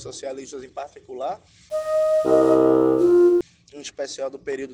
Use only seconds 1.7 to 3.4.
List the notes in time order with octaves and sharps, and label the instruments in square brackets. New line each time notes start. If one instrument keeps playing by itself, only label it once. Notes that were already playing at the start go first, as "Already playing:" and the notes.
[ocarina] D#5
[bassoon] C2
[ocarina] F4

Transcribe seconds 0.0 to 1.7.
socialistas em particular,